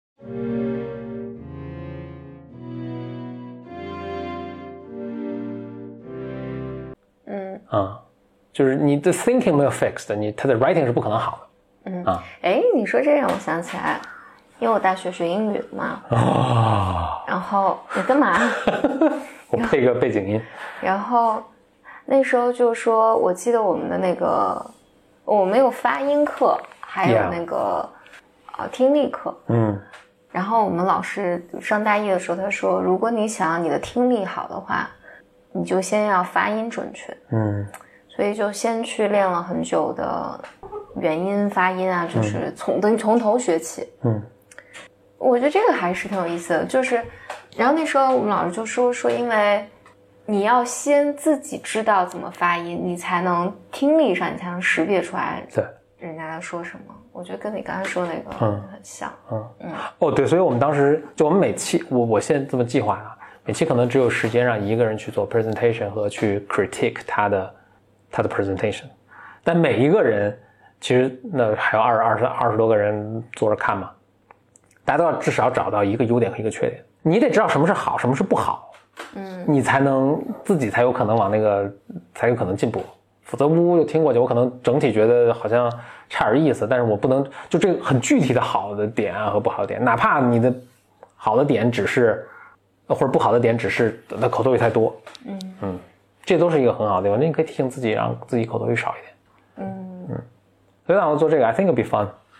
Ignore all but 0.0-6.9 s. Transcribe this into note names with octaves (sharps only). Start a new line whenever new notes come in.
C2 A#2 G3 A#3 C#4
E2 C#3 F3
B2 F#3 B3 E4
F2 D3 G3 C4 F4
A#2 G3 A#3 D4
C2 C3 E3 G3 C4